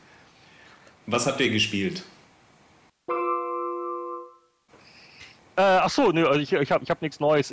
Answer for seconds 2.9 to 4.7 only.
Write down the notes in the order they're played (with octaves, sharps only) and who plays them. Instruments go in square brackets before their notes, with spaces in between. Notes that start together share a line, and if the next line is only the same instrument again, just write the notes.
[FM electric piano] F4 B4 C6 D6 E6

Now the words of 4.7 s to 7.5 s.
Äh, ach so, nö, also ich, ich habe ich hab nichts Neues.